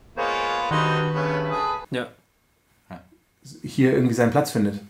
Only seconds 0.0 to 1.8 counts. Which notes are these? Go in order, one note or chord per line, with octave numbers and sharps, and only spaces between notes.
G#3 A#3 B3 F4 C5 C#5
G2 D3 D#3 D#4 F#4 B4 C5
G2 C#3 A3 B3 C#4
G#4 A4 D#6